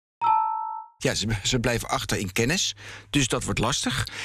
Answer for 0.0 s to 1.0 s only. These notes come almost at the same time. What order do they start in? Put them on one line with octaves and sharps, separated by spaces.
A#5 E6 A5